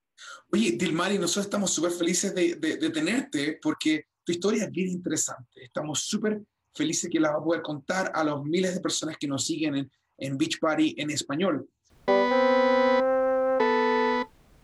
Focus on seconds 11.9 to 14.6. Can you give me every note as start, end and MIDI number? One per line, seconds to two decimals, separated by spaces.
12.08 12.22 55
12.08 13.00 59
12.08 13.00 71
12.31 13.58 60
13.60 14.22 59
13.60 14.21 69
13.60 14.22 71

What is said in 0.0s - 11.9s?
Oye, Dilmari, nosotros estamos súper felices de, de, de, tenerte porque tu historia es bien interesante. Estamos súper felices que la va a poder contar a los miles de personas que nos siguen en, en Beach Party en español.